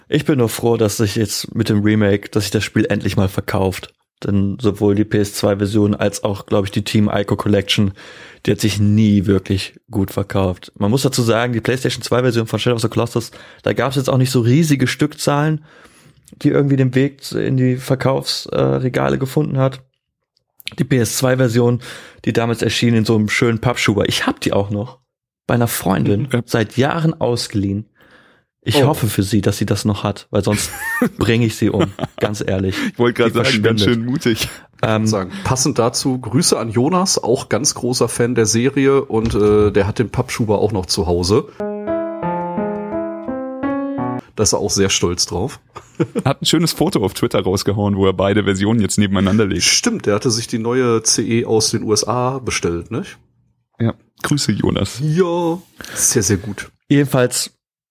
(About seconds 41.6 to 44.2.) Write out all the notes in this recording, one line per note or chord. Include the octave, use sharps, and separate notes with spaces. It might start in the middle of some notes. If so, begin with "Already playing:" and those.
Already playing: G#3
E4
F3
G#3
E4
C4
C#4
B2